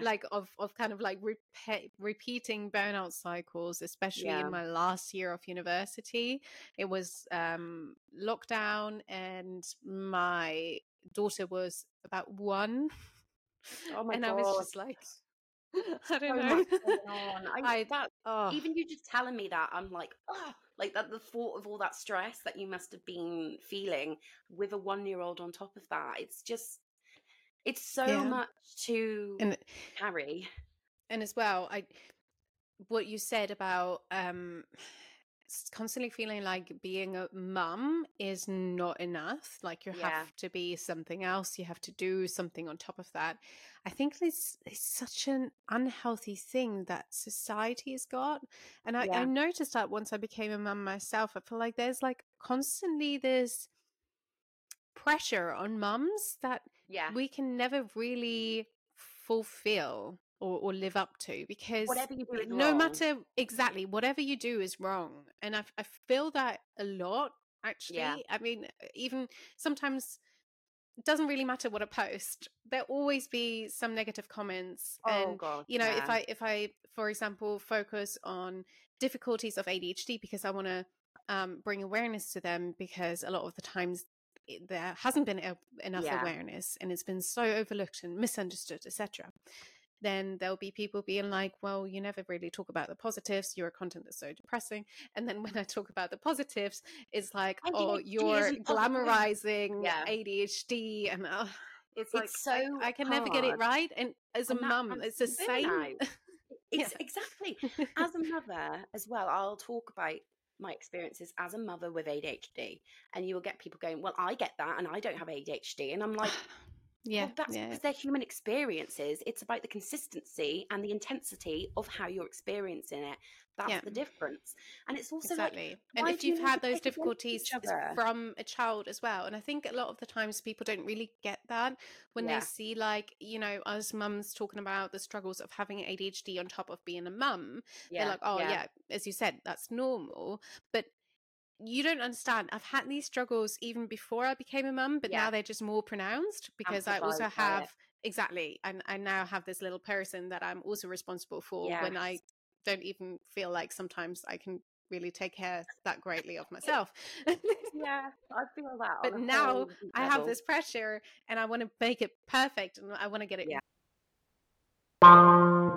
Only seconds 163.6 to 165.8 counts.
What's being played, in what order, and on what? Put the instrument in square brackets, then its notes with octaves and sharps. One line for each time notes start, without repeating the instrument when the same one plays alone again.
[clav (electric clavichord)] F3